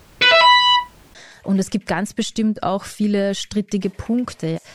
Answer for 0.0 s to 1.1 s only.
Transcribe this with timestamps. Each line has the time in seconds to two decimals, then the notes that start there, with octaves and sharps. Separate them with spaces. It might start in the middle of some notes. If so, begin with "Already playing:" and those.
0.23 B4
0.32 E5
0.42 B5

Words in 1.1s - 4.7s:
Und es gibt ganz bestimmt auch viele strittige Punkte,